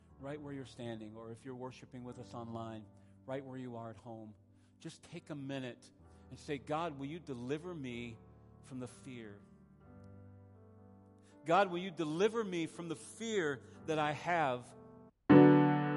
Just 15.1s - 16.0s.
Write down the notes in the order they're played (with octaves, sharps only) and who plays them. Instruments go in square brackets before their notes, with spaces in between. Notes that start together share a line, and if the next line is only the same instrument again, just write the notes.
[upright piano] D3 F#3 B3 D4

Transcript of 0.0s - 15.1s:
right where you're standing, or if you're worshiping with us online, right where you are at home, just take a minute and say, God, will you deliver me from the fear? God, will you deliver me from the fear that I have